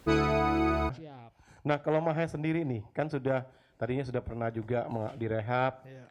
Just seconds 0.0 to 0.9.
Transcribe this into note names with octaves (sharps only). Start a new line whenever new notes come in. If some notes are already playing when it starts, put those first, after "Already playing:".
D2 E4 A4 F#5 D#6 C#7